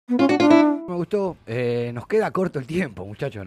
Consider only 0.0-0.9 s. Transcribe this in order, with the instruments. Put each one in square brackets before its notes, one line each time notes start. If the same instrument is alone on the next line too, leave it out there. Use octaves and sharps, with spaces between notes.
[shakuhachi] B3
[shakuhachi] C#4 [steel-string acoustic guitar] F4
[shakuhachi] D4 [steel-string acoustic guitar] F#4
[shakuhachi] D4 [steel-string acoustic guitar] F4
[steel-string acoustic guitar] E4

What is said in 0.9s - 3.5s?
me gustó. Eh, nos queda corto el tiempo, muchachos.